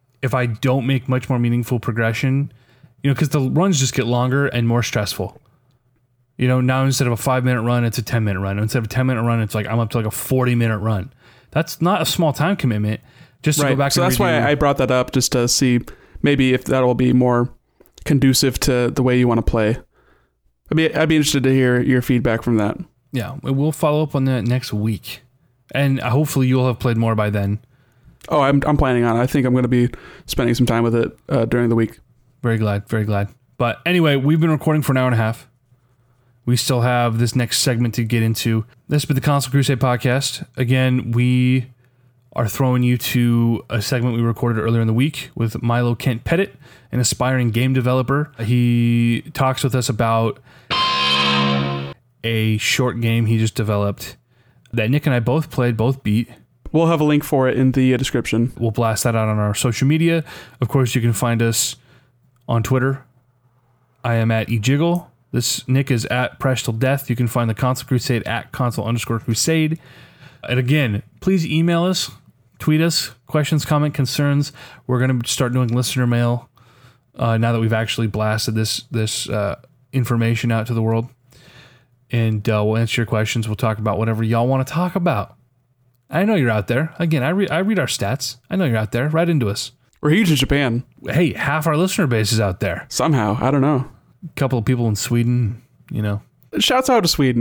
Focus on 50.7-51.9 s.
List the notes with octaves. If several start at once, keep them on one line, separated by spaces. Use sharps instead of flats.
C#2 C6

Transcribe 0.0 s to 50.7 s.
if I don't make much more meaningful progression, you know, because the runs just get longer and more stressful. You know, now instead of a five minute run, it's a 10 minute run. Instead of a 10 minute run, it's like I'm up to like a 40 minute run. That's not a small time commitment just to go back So that's why I brought that up just to see maybe if that'll be more conducive to the way you want to play. I'd be I'd be interested to hear your feedback from that. Yeah, we'll follow up on that next week. And hopefully you'll have played more by then. Oh, I'm I'm planning on. it. I think I'm going to be spending some time with it uh, during the week. Very glad, very glad. But anyway, we've been recording for an hour and a half. We still have this next segment to get into. This has been the Console Crusade podcast. Again, we are throwing you to a segment we recorded earlier in the week with Milo Kent Pettit, an aspiring game developer. He talks with us about